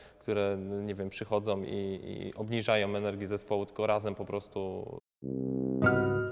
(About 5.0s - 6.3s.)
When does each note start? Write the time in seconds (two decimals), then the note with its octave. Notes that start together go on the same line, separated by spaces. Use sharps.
5.24 C2
5.82 C#2 G#2 B3 F#4 D#5 F6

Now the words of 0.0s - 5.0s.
które nie wiem, przychodzą i, i obniżają energię zespołu, tylko razem po prostu